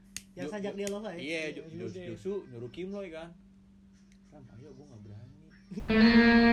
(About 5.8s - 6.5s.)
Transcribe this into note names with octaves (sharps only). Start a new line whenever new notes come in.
A3
A#3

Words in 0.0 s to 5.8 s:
Yang sajak dia lo ya. iya Iya, Jo- udah. Josu nyuruh Kim Loy kan Ram ayo gue gak berani